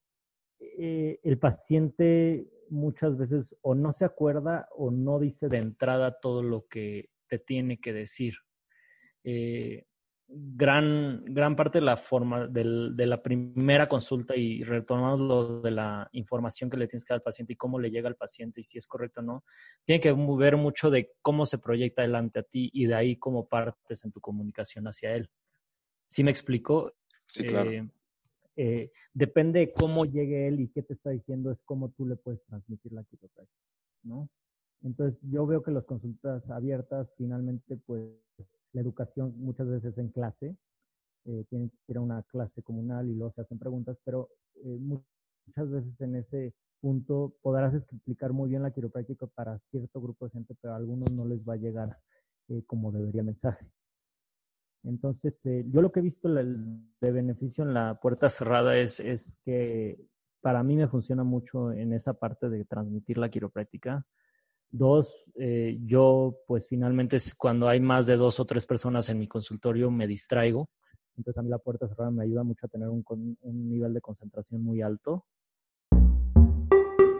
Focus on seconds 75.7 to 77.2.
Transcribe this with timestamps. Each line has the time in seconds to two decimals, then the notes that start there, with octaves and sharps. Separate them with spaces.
75.92 B1
76.36 D#2
76.72 G4
76.99 G4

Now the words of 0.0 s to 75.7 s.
eh, el paciente muchas veces o no se acuerda o no dice de entrada todo lo que te tiene que decir. Eh, gran, gran parte de la forma de la primera consulta y retomamos lo de la información que le tienes que dar al paciente y cómo le llega al paciente y si es correcto o no, tiene que ver mucho de cómo se proyecta delante a ti y de ahí cómo partes en tu comunicación hacia él. ¿Sí me explico? Sí, claro. Eh, eh, depende de cómo llegue él y qué te está diciendo, es cómo tú le puedes transmitir la quiropráctica, ¿no? Entonces, yo veo que las consultas abiertas, finalmente, pues, la educación muchas veces en clase, eh, tienen que ir a una clase comunal y luego se hacen preguntas, pero eh, muchas veces en ese punto podrás explicar muy bien la quiropráctica para cierto grupo de gente, pero a algunos no les va a llegar eh, como debería el mensaje. Entonces, yo lo que he visto de beneficio en la puerta cerrada es, es que para mí me funciona mucho en esa parte de transmitir la quiropráctica Dos, eh, yo pues finalmente cuando hay más de dos o tres personas en mi consultorio me distraigo. Entonces a mí la puerta cerrada me ayuda mucho a tener un, un nivel de concentración muy alto.